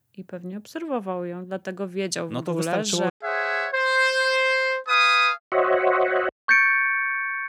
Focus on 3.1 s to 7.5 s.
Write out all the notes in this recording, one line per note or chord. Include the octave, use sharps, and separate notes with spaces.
G#4 C5 C#5 E5 F#5
C5
B4 F5 G#5 D#6
F#4 C5 C#5 D#5 E5 F#5
C#6 G6 A6 C#7 D7